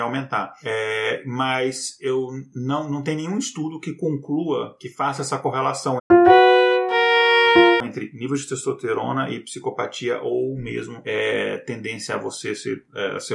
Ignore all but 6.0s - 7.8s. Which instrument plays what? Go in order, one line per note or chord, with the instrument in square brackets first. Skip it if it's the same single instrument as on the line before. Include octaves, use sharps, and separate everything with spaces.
[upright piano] F4
[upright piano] F#4 [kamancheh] B4
[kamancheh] A#4
[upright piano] F4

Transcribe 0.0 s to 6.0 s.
a aumentar. É, mas mas eu não, não tem nenhum estudo que conclua, que faça essa correlação